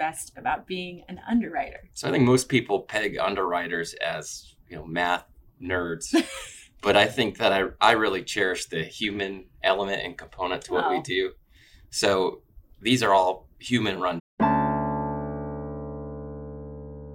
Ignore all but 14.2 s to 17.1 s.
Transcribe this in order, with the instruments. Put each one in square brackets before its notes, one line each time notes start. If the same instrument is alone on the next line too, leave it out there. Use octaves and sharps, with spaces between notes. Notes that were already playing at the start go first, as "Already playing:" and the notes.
[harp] D2 C#4 A5